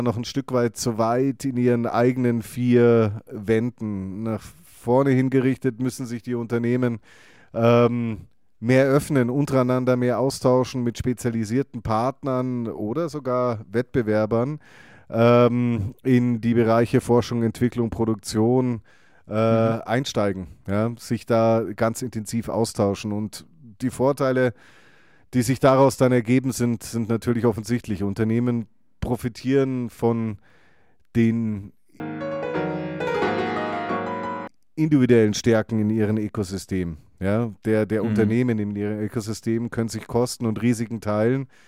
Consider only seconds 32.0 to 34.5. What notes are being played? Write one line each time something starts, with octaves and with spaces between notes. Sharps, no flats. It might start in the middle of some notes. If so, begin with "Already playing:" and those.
Already playing: G#2 D#3 A#3
C#5
C#5
B4
F2 D#3 F#3 A#4
B4
A#4
G#4
G#2 F3 A#3 F#4
F#4
G#4
D#5
F5
G#2 F#3 A#3 C#6
B5
B5